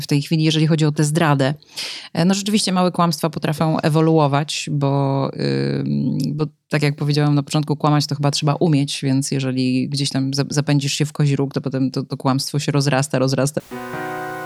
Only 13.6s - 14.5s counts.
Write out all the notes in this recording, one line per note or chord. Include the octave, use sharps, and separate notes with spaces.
B2 B3 F#4 C5 F#5
D#3 D#4